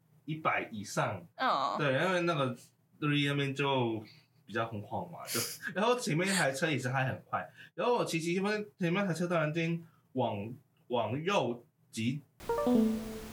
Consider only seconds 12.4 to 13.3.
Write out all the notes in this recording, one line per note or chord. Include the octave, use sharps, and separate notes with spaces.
A#4
D5
B3
A3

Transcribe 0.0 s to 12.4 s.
一百以上。嗯，oh. 对，因为那个路那边就比较空旷嘛，就然后前面一台车也是开很快，然后我骑骑前面前面台车突然间往往右急，